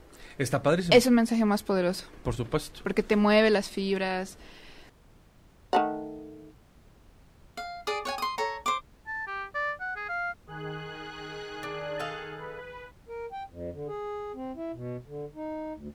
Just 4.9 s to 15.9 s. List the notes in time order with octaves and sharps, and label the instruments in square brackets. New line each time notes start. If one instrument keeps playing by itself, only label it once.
[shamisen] D#3 A3 F#5
[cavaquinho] F5
G#4 D5 D#6
C#5 F#5 G#5
C6 D#6
A4 C#5 A#5
C5 D6
[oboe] A5
G4
D5
F#5
G#4
F5
[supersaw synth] D#3 G#4 F#6
[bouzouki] D4
A4 D#5 F5
[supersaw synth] B4
[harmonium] A#4
G5
F2
D3
G#4
C4
E4
B2
D3
D#4
D2